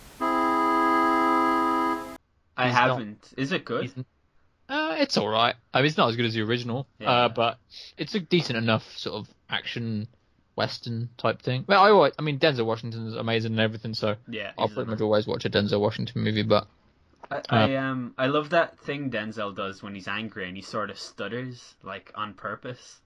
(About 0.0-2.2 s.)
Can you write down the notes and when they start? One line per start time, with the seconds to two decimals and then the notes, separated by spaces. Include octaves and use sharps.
0.21 C4 E4 G#4